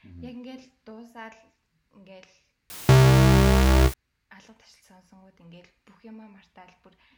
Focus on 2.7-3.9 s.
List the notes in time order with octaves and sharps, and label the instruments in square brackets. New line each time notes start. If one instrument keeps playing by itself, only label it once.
[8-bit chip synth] C2